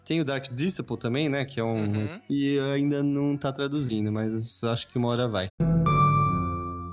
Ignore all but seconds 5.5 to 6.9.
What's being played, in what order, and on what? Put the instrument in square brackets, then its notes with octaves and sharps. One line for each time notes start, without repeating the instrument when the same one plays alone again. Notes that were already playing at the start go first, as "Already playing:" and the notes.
[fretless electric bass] F1 E3
[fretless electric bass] G#1 D3 F#3 [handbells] D6
[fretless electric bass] F2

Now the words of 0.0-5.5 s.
Tem o Dark Disciple também, né? Que é um. Uhum. E ainda não tá traduzindo, mas acho que uma hora vai.